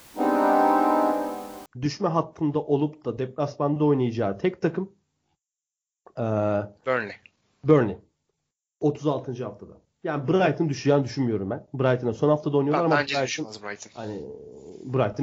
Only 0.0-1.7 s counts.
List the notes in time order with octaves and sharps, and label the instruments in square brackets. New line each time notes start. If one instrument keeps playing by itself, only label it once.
[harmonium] G3 G#3 B3 C4 D4 D#4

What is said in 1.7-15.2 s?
düşme hattında olup da deplasmanda oynayacağı tek takım eee, Burnley. Burnley. 36. haftada. Yani Brighton düşeceğini düşünmüyorum ben. Brighton'a son haftada oynuyorlar Ben, ama bence Brighton, Brighton. hani Brighton